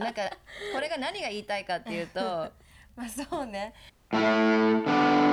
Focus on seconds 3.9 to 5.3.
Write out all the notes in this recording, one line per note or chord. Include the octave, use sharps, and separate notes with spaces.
A2 A3 E4
D3 B3 D4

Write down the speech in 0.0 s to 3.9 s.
なんかこれが何が言いたいかっていうとまあそうね。